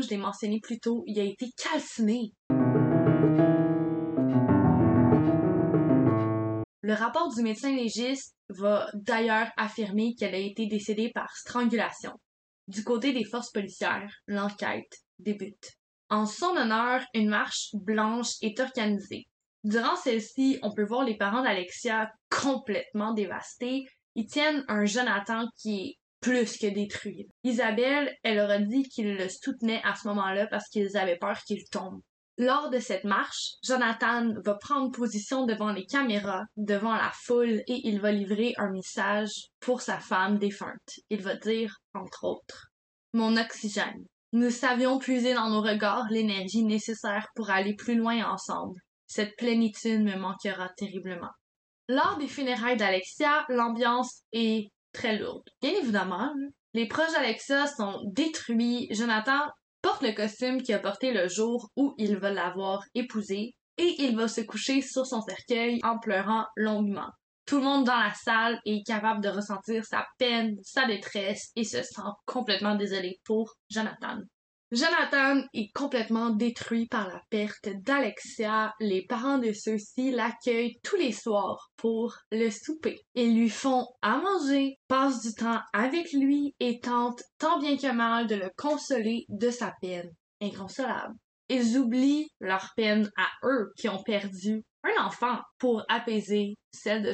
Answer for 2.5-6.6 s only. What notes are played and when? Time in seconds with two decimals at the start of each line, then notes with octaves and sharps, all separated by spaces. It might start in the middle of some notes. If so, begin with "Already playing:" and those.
Already playing: C3 D#3
2.60 B2
2.75 D#3
2.91 E3
3.06 D#3
3.23 D#3
3.38 E3
4.17 C3
4.33 B2
4.48 G2
4.64 E2
4.80 A2
4.96 B2
5.12 D#3
5.27 E3
5.43 F#3
5.59 E3
5.74 D#3
5.89 C3
6.06 A2